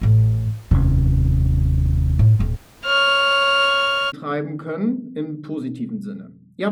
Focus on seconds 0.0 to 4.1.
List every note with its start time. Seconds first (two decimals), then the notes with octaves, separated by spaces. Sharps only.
0.01 A1 A2
0.71 F1 D#2 C3 C#4 D#4
2.19 A2
2.39 D#1 C4
2.85 C#5 F6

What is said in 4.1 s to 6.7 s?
treiben können im positiven Sinne. Ja,